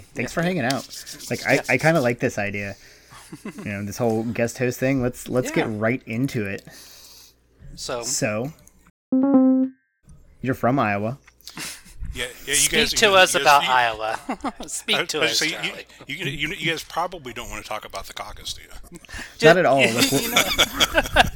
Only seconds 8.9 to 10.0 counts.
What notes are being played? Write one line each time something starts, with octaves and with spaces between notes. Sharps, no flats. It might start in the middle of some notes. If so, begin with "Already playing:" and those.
C4
C#4
C4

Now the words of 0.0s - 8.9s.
Thanks for hanging out. Like I, I kind of like this idea. you know, this whole guest host thing. Let's let's get right into it. So, So,